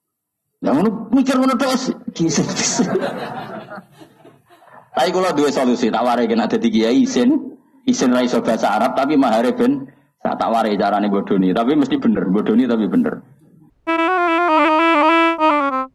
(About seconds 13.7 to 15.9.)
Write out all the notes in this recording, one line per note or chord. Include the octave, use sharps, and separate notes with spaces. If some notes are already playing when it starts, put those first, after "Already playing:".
E4
E4
F#4
F4
E4
F4
D#4
D4
E4
D#4
E4
D4
D#4
E4
D#4
D4
C#4
C4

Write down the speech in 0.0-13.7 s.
Ya ngono mikir ngono terus. Tapi kalau dua solusi tak warai kena jadi kiai isin, isin rai bahasa Arab tapi mahare ben tak tak warai carane bodoni, tapi mesti bener bodoni tapi bener.